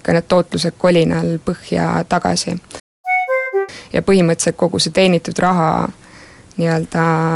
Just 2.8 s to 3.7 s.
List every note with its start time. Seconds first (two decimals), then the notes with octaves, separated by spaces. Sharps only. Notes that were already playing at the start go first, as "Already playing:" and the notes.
3.05 F#5
3.27 C5
3.52 G4